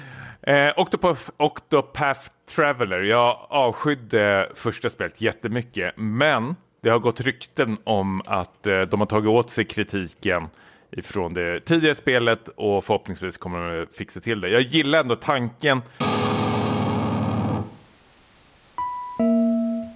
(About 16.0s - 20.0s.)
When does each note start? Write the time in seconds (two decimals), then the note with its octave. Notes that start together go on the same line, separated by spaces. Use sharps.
16.01 F#2 A2 D3 G#3 B3
18.78 B5
19.19 A#3 E5